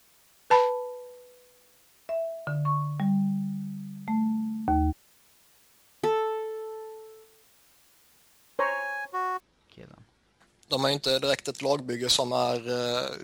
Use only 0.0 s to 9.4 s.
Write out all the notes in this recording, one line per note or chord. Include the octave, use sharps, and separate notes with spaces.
B4 A5 B5
E5
D3
C#6
G3
A3
D#2
A4
C5 C#5 G#5 A#5
F#4